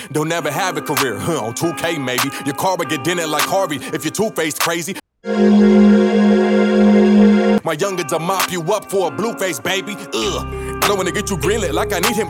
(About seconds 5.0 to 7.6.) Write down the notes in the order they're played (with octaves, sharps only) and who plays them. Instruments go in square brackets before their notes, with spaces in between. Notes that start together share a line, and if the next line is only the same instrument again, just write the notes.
[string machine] G#3 F#4 A#4 C5 F5 G#6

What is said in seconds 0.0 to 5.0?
Don't never have a career, huh? On 2K maybe. Your car will get dinner like Harvey if you're two-faced crazy.